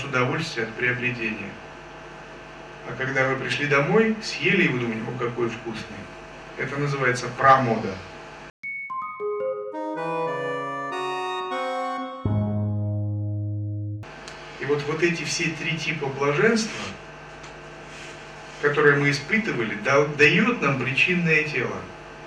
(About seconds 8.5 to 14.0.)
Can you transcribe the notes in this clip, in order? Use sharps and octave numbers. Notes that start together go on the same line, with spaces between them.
C#7
C6
D#6
G#4
C5
D#4
E3 B4
C#3 D5
F#4 A#5 D#6
C4 F#5 C#6
G#2 G#3